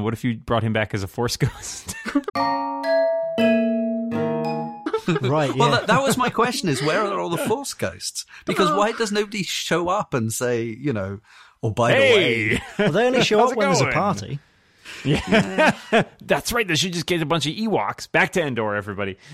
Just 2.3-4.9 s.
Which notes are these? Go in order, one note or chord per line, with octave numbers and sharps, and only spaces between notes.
C#4 F5 A#5 D6 A#6
E5 G#6
A#3 A4 E5 G#6 D#7
D#3 E4 A#4
G#5